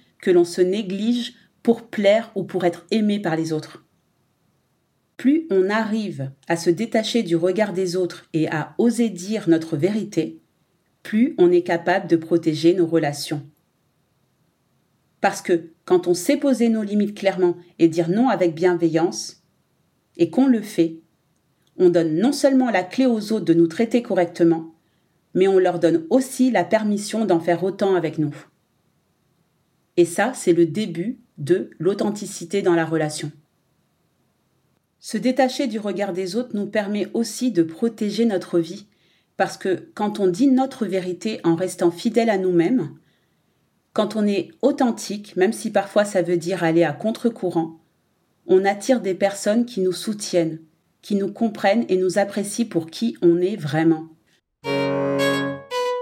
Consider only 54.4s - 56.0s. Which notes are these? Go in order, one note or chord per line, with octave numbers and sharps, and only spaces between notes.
F#2 C#3 G#3 A#4
C#5
B4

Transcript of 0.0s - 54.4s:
que l'on se néglige pour plaire ou pour être aimé par les autres plus on arrive à se détacher du regard des autres et à oser dire notre vérité, plus on est capable de protéger nos relations. Parce que quand on sait poser nos limites clairement et dire non avec bienveillance, et qu'on le fait, on donne non seulement la clé aux autres de nous traiter correctement, mais on leur donne aussi la permission d'en faire autant avec nous. Et ça, c'est le début de l'authenticité dans la relation. Se détacher du regard des autres nous permet aussi de protéger notre vie, parce que quand on dit notre vérité en restant fidèle à nous-mêmes, quand on est authentique, même si parfois ça veut dire aller à contre-courant, on attire des personnes qui nous soutiennent, qui nous comprennent et nous apprécient pour qui on est vraiment.